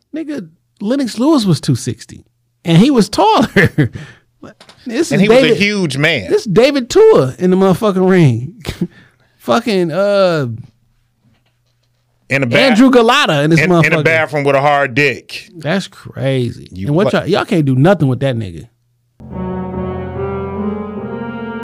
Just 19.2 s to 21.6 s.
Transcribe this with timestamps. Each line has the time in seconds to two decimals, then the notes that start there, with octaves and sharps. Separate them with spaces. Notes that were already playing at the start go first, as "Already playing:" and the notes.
Already playing: F1
19.31 F1 F#3
19.73 F1 F#3
20.15 C3 G3
20.56 G#3 A3
20.97 C3 A#3
21.39 A3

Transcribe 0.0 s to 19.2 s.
nigga. Lennox Lewis was two sixty, and he was taller. this And he was a huge man. This David Tua in the motherfucking ring. Fucking uh in a ba- Andrew Golota in this in, motherfucker. in a bathroom with a hard dick. That's crazy. You and what y'all, y'all can't do nothing with that nigga.